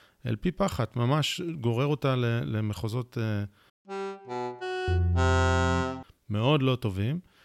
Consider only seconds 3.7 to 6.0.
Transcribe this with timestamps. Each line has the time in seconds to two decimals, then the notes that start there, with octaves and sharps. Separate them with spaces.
3.88 G3
4.28 B2
4.61 F#4
4.88 F2
5.16 C3